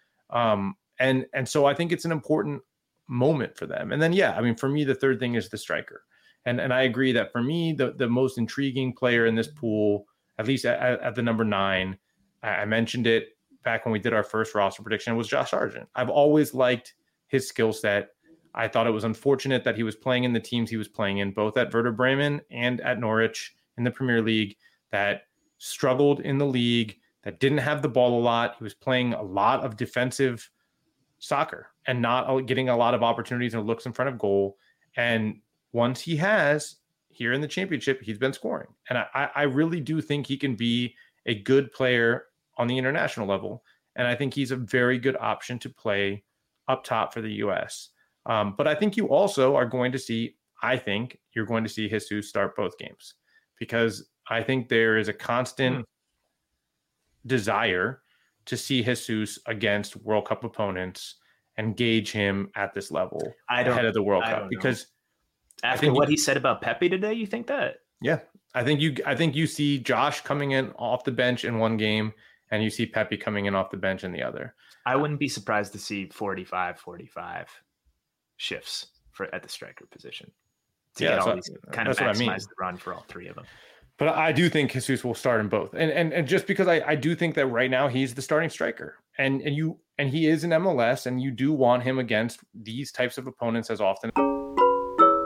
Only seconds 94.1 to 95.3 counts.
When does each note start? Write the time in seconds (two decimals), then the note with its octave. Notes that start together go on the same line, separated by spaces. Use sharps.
94.16 C#4 G#4 C#5 A#5
94.57 F#4 B4 B5
94.98 E4 G#4 C#5 E6